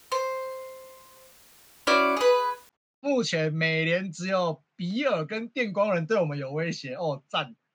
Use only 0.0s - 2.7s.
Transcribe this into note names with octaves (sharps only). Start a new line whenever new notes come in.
C5
C#4 E4 F#4 D5
G#4 B4